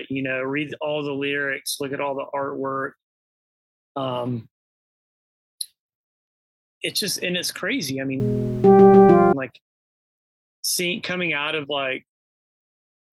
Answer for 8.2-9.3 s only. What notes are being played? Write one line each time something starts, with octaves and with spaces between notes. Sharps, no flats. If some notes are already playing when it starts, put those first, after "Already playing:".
Already playing: B2 G#3
G3 G4
G3 G4
G3 G4
F3 F4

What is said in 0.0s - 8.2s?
it. You know, read all the lyrics, look at all the artwork. Um, it's just and it's crazy. I mean,